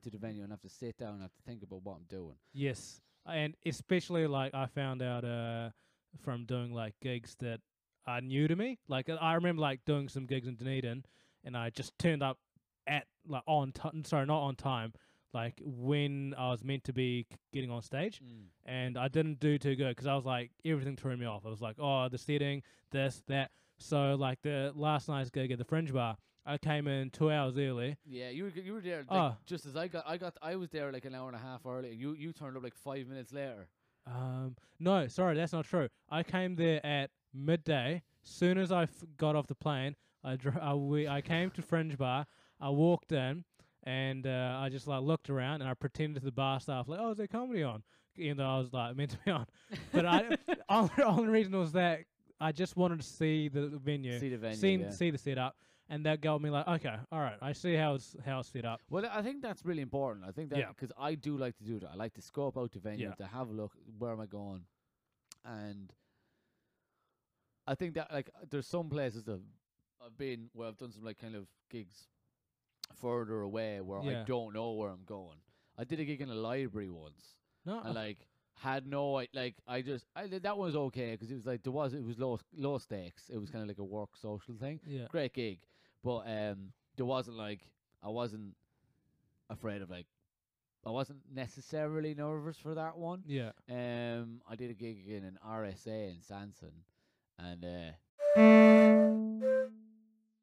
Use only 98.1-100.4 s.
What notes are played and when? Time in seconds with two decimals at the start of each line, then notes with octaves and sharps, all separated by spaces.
98.20 D5
98.37 A3
99.42 C5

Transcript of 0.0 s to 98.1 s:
to the venue and have to sit down and have to think about what I'm doing. Yes. And especially like I found out uh from doing like gigs that are new to me. Like I remember like doing some gigs in Dunedin and I just turned up at like on time sorry, not on time, like when I was meant to be getting on stage and I didn't do too good because I was like everything threw me off. I was like, oh, the setting, this, that. So like the last night's gig at the Fringe Bar, I came in two hours early. Yeah, you were you were there like, Oh. just as I got. I got. I was there like an hour and a half early. And you you turned up like five minutes later. Um, no, sorry, that's not true. I came there at midday. Soon as I f- got off the plane, I I, we, I came to Fringe Bar. I walked in and uh, I just like looked around and I pretended to the bar staff like, "Oh, is there comedy on?" Even though I was like meant to be on, but I only, only reason was that I just wanted to see the venue, See the venue. see, yeah. see the setup, and that got me like, okay, all right, I see how it's how it's set up. Well, I think that's really important. I think that Yeah. because I do like to do that. I like to scope out the venue Yeah. to have a look. Where am I going? And I think that like there's some places that I've been where I've done some like kind of gigs further away where I don't know where I'm going. I did a gig in a library once, No, and like had no i- like I just I that one was okay because it was like there was it was low low stakes. It was kind of like a work social thing. Yeah, great gig, but um, there wasn't like I wasn't afraid of like I wasn't necessarily nervous for that one. yeah, Um, I did a gig in an RSA in Sanson, and uh,